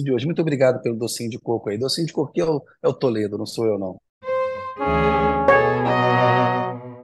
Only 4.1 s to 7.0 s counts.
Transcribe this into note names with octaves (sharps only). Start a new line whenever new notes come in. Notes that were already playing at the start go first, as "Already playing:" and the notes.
C5
D2 E3 C#4 D4 G#4
B2 G#4 A4 C#5
F#3 D#5